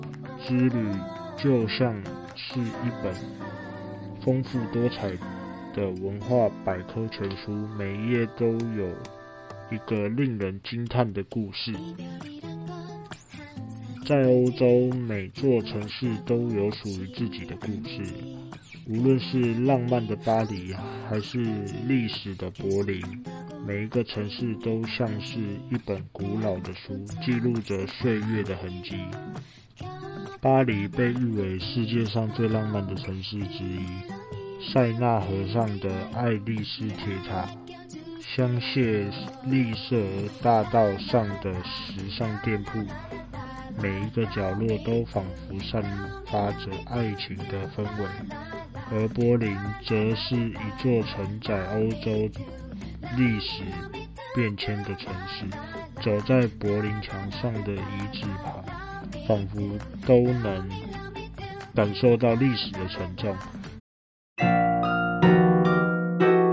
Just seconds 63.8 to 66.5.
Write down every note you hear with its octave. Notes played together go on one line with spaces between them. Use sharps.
A#1 D5 F5 B6 E7
D#6 F6
D#2 F3 F#4 B4 A#5 A6
D#5 D6 F6
E4 F#4 G4 A4 B4 D#5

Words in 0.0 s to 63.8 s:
之旅就像是一本丰富多彩的文化百科全书，每一页都有一个令人惊叹的故事。在欧洲，每座城市都有属于自己的故事，无论是浪漫的巴黎，还是历史的柏林。每一个城市都像是一本古老的书，记录着岁月的痕迹。巴黎被誉为世界上最浪漫的城市之一。塞纳河上的爱丽丝铁塔，香榭丽舍大道上的时尚店铺，每一个角落都仿佛散发着爱情的氛围。而柏林则是一座承载欧洲。历史变迁的城市，走在柏林墙上的遗址旁，仿佛都能感受到历史的沉重。